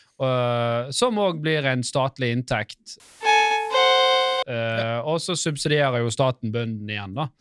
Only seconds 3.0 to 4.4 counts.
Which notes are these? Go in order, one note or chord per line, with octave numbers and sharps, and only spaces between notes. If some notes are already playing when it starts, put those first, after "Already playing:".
A4 G#5
C5 F#5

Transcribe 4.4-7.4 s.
eh, Og så subsidierer jo staten bøndene igjen. da.